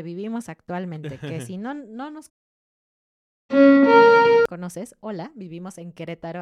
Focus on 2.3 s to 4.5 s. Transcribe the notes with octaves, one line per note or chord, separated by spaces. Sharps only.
C#4
A#4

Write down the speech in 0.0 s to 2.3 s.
vivimos actualmente, que si no, no nos